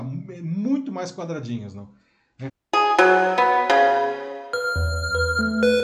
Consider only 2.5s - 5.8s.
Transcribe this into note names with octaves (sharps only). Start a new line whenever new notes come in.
G#4
F#3
B3
C#3
B4 F6
E2
B4
A3
B4